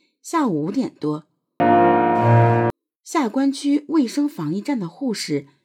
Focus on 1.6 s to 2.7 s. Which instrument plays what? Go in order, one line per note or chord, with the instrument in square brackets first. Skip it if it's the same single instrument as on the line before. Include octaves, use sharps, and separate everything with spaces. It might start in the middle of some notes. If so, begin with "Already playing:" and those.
Already playing: [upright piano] G#2 F3 A#3 D4 F4
[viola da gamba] A#2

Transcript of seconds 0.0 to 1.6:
下午五点多，